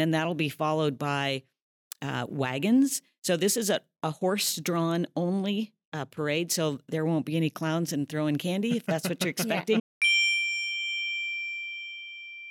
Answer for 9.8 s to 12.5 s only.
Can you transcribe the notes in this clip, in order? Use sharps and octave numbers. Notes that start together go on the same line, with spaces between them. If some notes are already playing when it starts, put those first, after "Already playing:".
D7 G7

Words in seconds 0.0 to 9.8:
then that'll be followed by uh, wagons so this is a, a horse drawn only uh, parade so there won't be any clowns and throwing candy if that's what you're expecting